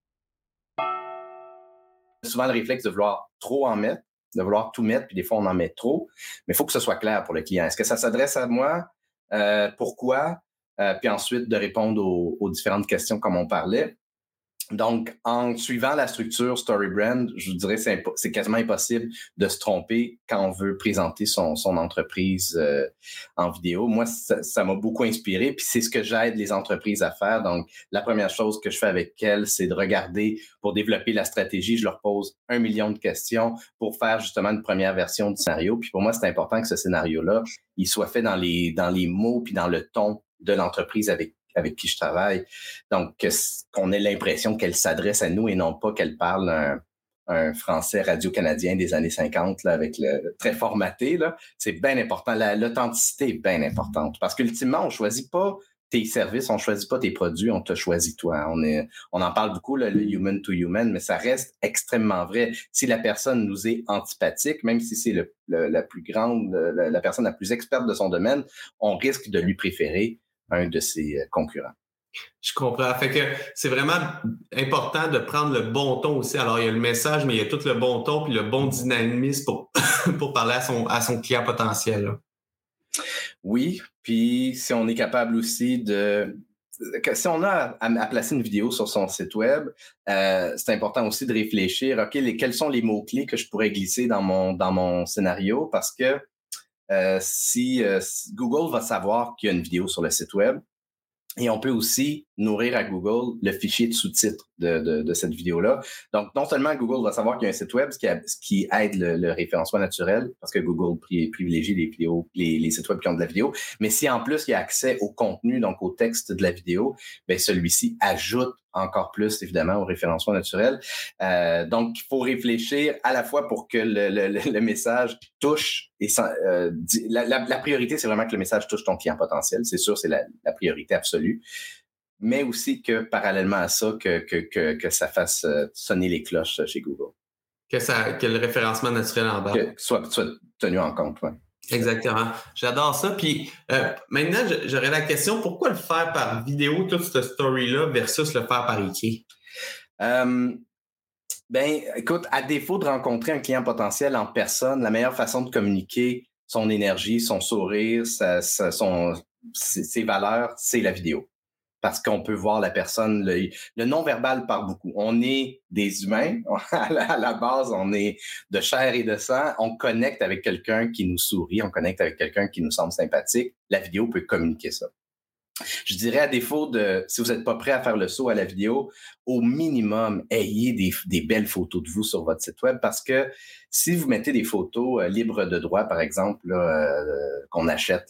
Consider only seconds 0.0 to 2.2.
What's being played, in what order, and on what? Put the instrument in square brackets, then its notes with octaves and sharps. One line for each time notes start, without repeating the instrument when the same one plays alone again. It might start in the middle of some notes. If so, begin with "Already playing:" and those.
[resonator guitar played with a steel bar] F#4 E5 [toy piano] F#5 A5 D6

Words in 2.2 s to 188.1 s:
souvent le réflexe de vouloir trop en mettre de vouloir tout mettre, puis des fois on en met trop. Mais il faut que ce soit clair pour le client. Est-ce que ça s'adresse à moi? Euh, pourquoi? Euh, puis ensuite de répondre aux, différentes questions comme on parlait. Donc, en suivant la structure Story Brand, je vous dirais c'est c'est quasiment impossible de se tromper quand on veut présenter son, son entreprise euh, en vidéo. Moi, ça m'a beaucoup inspiré, puis c'est ce que j'aide les entreprises à faire. Donc, la première chose que je fais avec elles, c'est de regarder pour développer la stratégie. Je leur pose un million de questions pour faire justement une première version du scénario. Puis pour moi, c'est important que ce scénario-là, il soit fait dans les dans les mots puis dans le ton de l'entreprise avec avec qui je travaille. Donc, qu'on ait l'impression qu'elle s'adresse à nous et non pas qu'elle parle un, un français radio-canadien des années 50 là, avec le très formaté. Là. C'est bien important. L'authenticité est bien importante parce qu'ultimement, on choisit pas tes services, on choisit pas tes produits, on te choisit toi. On est, on en parle beaucoup le human to human, mais ça reste extrêmement vrai. Si la personne nous est antipathique, même si c'est le, la plus grande, la, personne la plus experte de son domaine, on risque de lui préférer un de ses euh, concurrents. Je comprends. Fait que c'est vraiment important de prendre le bon ton aussi. Alors, il y a le message, mais il y a tout le bon ton puis le bon dynamisme pour, pour parler à son, à son client potentiel. Oui, puis si on est capable aussi de si on a à, placer une vidéo sur son site web, euh, c'est important aussi de réfléchir, OK, les, quels sont les mots-clés que je pourrais glisser dans mon dans mon scénario? Parce que euh, si, euh, Google va savoir qu'il y a une vidéo sur le site web, et on peut aussi nourrir à Google le fichier de sous-titres de, de, de, cette vidéo-là. Donc, non seulement Google va savoir qu'il y a un site web, ce qui, qui aide le, référencement naturel, parce que Google privilégie les vidéos, les, les, sites web qui ont de la vidéo, mais si en plus il y a accès au contenu, donc au texte de la vidéo, ben celui-ci ajoute encore plus, évidemment, au référencement naturel. Euh, donc, il faut réfléchir à la fois pour que le, le, le message touche et euh, la, la, la, priorité, c'est vraiment que le message touche ton client potentiel. C'est sûr, c'est la, la priorité absolue. Mais aussi que parallèlement à ça, que, que, que, que ça fasse euh, sonner les cloches chez Google. Que, ça, que le référencement naturel en bas. Que soit, soit tenu en compte, ouais. Exactement. J'adore ça. Puis euh, maintenant, j'aurais la question, pourquoi le faire par vidéo, toute cette story-là, versus le faire par écrit? Euh, ben, écoute, à défaut de rencontrer un client potentiel en personne, la meilleure façon de communiquer son énergie, son sourire, sa, son, ses valeurs, c'est la vidéo parce qu'on peut voir la personne. Le, non-verbal par beaucoup. On est des humains. À la, base, on est de chair et de sang. On connecte avec quelqu'un qui nous sourit. On connecte avec quelqu'un qui nous semble sympathique. La vidéo peut communiquer ça. Je dirais à défaut de, si vous n'êtes pas prêt à faire le saut à la vidéo, au minimum, ayez des, des, belles photos de vous sur votre site web parce que si vous mettez des photos euh, libres de droit, par exemple, euh, qu'on achète